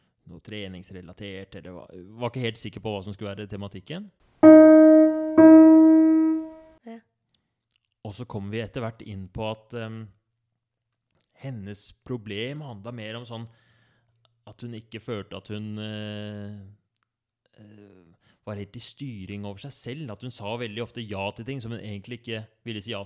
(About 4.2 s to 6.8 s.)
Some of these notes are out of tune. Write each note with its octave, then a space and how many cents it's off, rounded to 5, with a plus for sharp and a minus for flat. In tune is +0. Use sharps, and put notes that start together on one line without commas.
D#4 +10
D#4 +40